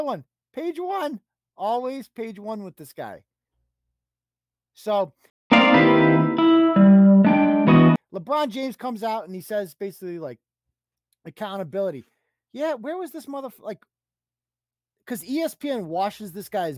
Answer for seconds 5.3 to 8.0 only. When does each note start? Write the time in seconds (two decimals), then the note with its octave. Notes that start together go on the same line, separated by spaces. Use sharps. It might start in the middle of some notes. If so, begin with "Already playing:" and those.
5.52 A#3 C4 D#4 D5 F5
5.74 D#3 A#3 C4 E4 G4 B4
6.38 E4
6.76 G3
7.25 G#3 D4 G5
7.67 E3 B3 F#4 D#5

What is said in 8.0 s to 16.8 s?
LeBron James comes out and he says basically like accountability. Yeah, where was this mother like? Because ESPN washes this guy's